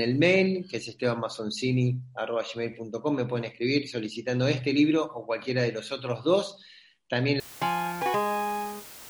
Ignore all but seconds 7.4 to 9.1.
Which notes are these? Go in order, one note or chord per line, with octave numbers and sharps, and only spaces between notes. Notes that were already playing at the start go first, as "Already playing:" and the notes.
F3 G#5
F#4 B4 G#5
G#3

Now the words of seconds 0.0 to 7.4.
el mail, que es estebanmasoncini.com, me pueden escribir solicitando este libro o cualquiera de los otros dos. También